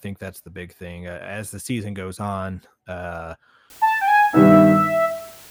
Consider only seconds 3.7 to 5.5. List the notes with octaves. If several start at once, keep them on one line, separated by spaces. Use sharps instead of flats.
A5
G5
G#5
G2 D#3 G3 B3 D#4 E5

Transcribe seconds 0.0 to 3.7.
think that's the big thing uh, as the season goes on uh